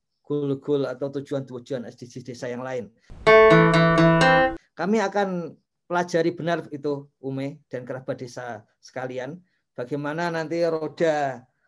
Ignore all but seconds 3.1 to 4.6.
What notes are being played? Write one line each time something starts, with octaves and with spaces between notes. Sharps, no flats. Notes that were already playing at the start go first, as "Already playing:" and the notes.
A3
E3
E3
E3
C4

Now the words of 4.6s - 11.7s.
Kami akan pelajari benar itu Ume dan kerabat desa sekalian, bagaimana nanti roda